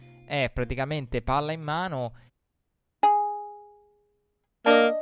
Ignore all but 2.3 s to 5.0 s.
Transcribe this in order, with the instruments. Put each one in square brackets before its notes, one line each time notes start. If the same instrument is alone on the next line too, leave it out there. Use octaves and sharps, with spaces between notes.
[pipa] G#4
[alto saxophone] A#3 [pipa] D4 D#5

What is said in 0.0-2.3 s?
è praticamente palla in mano